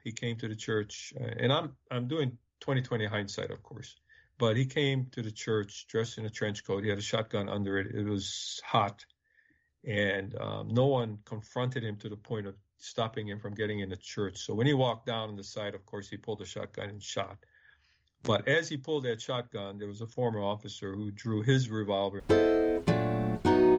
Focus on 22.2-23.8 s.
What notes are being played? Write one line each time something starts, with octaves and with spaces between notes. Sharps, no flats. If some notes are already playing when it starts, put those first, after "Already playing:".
B3 E4 A4 C5 D#5
A#2 F#3 A3 D4
A2 F#3 B3 D#4 F#4